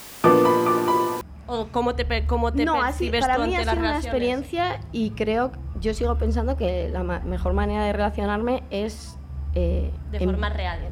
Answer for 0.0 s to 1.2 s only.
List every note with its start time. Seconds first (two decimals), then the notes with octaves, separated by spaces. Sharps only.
0.24 A#2 F3 B3 D4 D6
0.45 B5
0.66 D6
0.88 B5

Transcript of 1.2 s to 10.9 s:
¿O cómo te, cómo te no, así, para tú mí ante ha sido una relaciones? experiencia y creo, yo sigo pensando que la ma- mejor manera de relacionarme es... eh, De forma real.